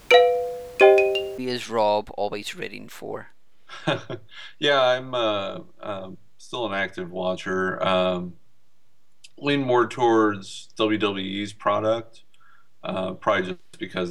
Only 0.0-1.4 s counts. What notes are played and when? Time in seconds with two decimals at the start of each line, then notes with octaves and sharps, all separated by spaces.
0.11 B4 F5 D7
0.80 G4 C5 D#5 G5 D#7
0.98 D#7
1.15 F7